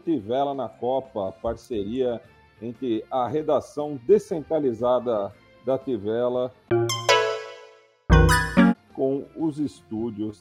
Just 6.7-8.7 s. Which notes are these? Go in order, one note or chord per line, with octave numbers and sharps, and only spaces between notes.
A#2
C6
A4 B4 C#5 E5 B5
A#1 F2 D#3 B4
B5 D#6 F#6 G#6 A6
F#3 A#3 C#4